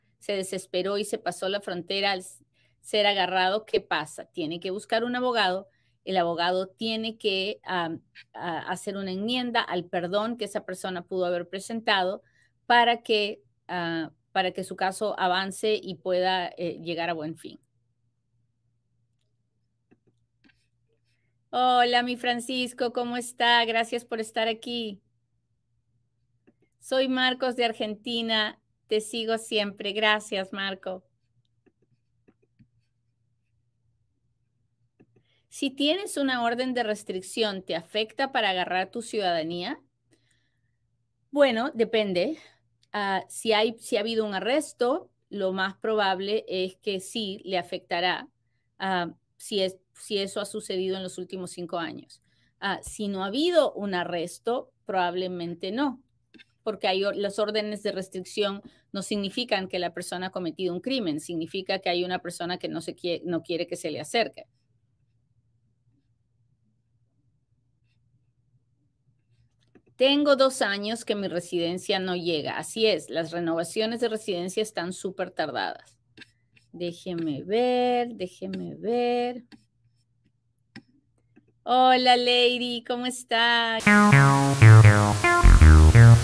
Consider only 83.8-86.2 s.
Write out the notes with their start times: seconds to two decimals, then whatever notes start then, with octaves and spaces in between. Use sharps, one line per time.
83.87 G#3
84.12 C#3
84.62 A2
84.84 G#2
85.24 F4
85.43 F1
85.61 D#2
85.94 A#2